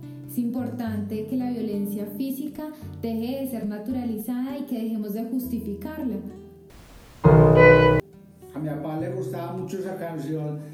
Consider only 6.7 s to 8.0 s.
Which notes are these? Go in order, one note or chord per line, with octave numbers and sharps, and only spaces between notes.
B1 D#3 C6
B4